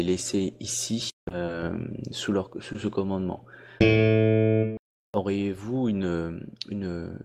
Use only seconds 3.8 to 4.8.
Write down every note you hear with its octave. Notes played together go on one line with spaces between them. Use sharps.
A2